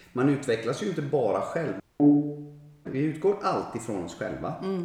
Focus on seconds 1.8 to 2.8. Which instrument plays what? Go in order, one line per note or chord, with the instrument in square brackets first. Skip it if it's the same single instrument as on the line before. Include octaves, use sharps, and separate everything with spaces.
[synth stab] D3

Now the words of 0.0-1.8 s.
Man utvecklas ju inte bara själv.